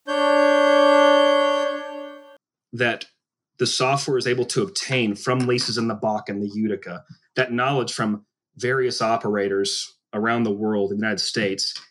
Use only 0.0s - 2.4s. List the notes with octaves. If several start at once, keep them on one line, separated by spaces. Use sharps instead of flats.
D4 C#5 G6